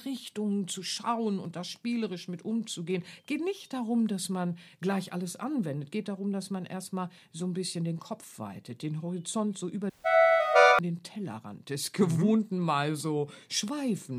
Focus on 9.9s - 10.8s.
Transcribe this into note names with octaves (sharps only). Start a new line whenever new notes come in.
E5 F#5
D#5
B4 D5 F#5 D6 D#6 F6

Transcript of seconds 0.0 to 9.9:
Richtungen zu schauen und da spielerisch mit umzugehen. Geht nicht darum, dass man gleich alles anwendet. Geht darum, dass man erstmal so ein bisschen den Kopf weitet, den Horizont so über